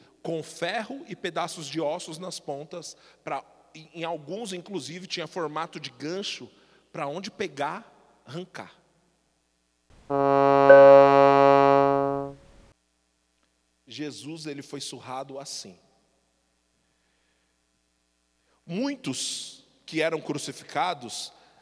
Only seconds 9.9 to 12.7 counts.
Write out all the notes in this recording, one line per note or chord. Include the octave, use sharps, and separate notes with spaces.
C#3
C#5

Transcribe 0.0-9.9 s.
com ferro e pedaços de ossos nas pontas, para em alguns inclusive tinha formato de gancho para onde pegar, arrancar.